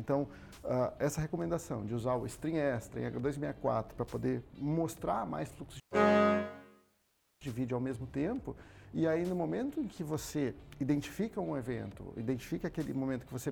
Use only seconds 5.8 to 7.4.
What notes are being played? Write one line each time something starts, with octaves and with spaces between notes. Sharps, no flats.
F#2 C#3 G#3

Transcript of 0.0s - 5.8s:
Então, uh, essa recomendação de usar o Stream Extra em H264 para poder mostrar mais fluxos